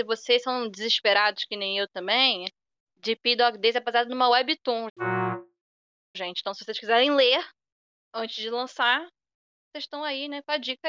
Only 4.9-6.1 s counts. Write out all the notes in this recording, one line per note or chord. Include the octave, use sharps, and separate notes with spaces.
A#2 F#3 F#4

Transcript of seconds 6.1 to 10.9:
gente. Então, se vocês quiserem ler antes de lançar, vocês estão aí, né, com a dica